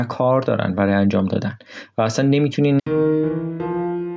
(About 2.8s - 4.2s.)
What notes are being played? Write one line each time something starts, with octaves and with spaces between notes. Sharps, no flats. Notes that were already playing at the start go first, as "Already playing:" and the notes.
D#3
E3
F3